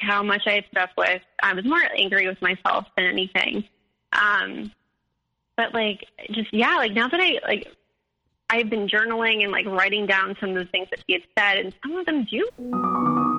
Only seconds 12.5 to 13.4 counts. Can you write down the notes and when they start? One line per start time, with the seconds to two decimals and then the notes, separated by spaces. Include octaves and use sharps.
12.58 B3
12.73 F#3 D#6
12.84 D6
12.88 B3
12.95 C#6
13.02 D#3 D6
13.17 D#3 D#6